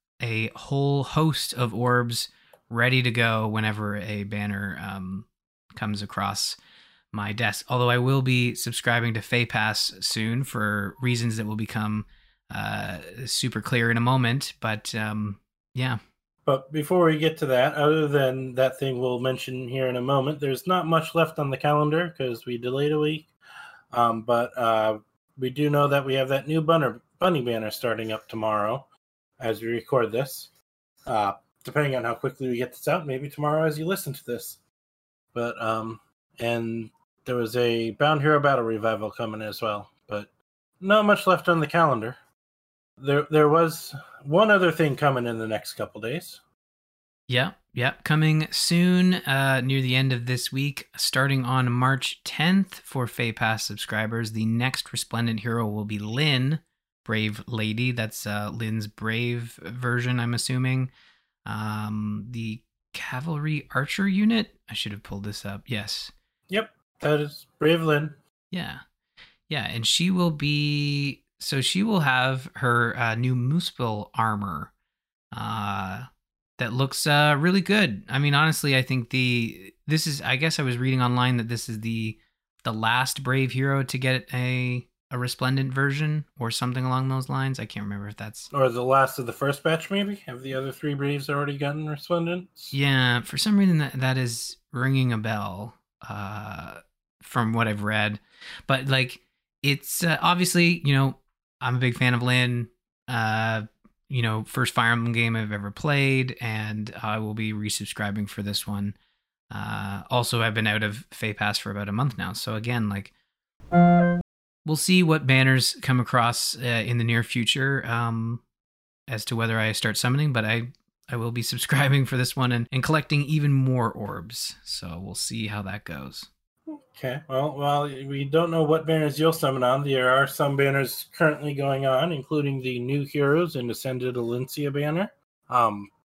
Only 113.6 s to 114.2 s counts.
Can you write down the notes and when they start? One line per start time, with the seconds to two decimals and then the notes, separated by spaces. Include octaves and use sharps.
113.72 F3 F5
114.00 C5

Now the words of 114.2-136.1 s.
we'll see what banners come across uh, in the near future um, as to whether I start summoning. But I I will be subscribing for this one and, and collecting even more orbs. So we'll see how that goes. Okay. Well, while we don't know what banners you'll summon on, there are some banners currently going on, including the new heroes and Ascended Elincia banner. Um,